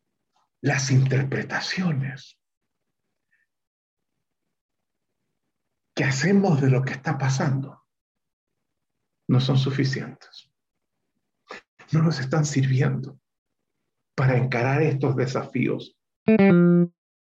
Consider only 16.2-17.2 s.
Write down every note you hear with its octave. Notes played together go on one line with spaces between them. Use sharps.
A3
G3
F3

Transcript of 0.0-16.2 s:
las interpretaciones que hacemos de lo que está pasando no son suficientes. No nos están sirviendo para encarar estos desafíos,